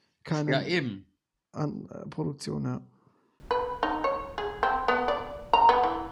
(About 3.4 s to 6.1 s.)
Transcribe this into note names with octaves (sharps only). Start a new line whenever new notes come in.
B4
D#4
C#5
G#4
C4
B3
D5
A#5
B3
E3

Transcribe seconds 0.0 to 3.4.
keine ja, eben. An, äh, Produktion, ja.